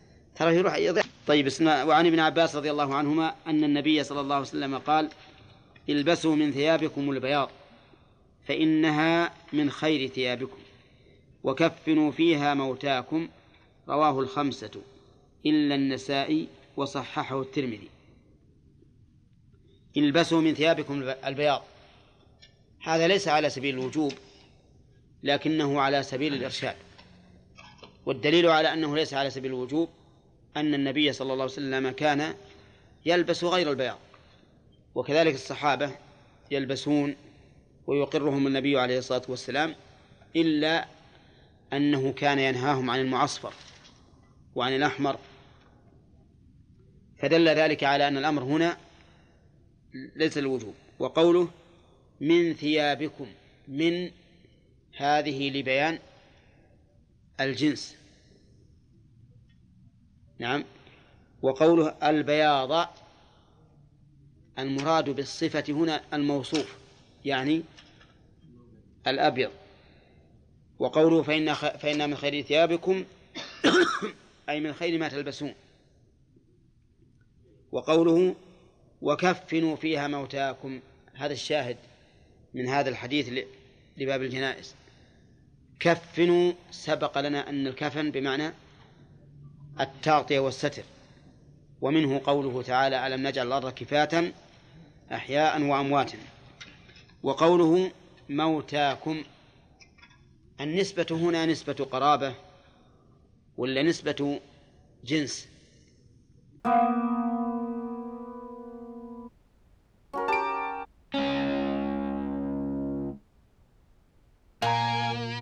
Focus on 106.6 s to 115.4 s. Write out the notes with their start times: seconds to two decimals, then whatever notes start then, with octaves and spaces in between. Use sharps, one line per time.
106.65 A#3 B3
110.13 C#4 F#4 A#4
110.28 G4 A5 D7
111.14 C#2 C#4
114.62 A#2 A#3 F5 G#5 A#5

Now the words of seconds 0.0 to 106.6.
ترى يروح يضيع. طيب اسمع وعن ابن عباس رضي الله عنهما أن النبي صلى الله عليه وسلم قال البسوا من ثيابكم البياض فإنها من خير ثيابكم وكفنوا فيها موتاكم. رواه الخمسة إلا النسائي وصححه الترمذي. البسوا من ثيابكم البياض. هذا ليس على سبيل الوجوب لكنه على سبيل الإرشاد. والدليل على أنه ليس على سبيل الوجوب أن النبي صلى الله عليه وسلم كان يلبس غير البياض. وكذلك الصحابة يلبسون ويقرهم النبي عليه الصلاة والسلام إلا أنه كان ينهاهم عن المعصفر وعن الأحمر. فدل ذلك على أن الأمر هنا ليس الوجوب وقوله من ثيابكم من هذه لبيان الجنس نعم وقوله البياض المراد بالصفة هنا الموصوف يعني الأبيض وقوله فإن. فإن من خير ثيابكم أي من خير ما تلبسون وقوله وكفنوا فيها موتاكم هذا الشاهد من هذا الحديث. لباب الجنائز كفنوا سبق لنا أن الكفن بمعنى التغطية والستر. ومنه قوله تعالى ألم نجعل الأرض كفاة أحياء وأمواتا. وقوله موتاكم. النسبة هنا نسبة قرابة ولا نسبة جنس؟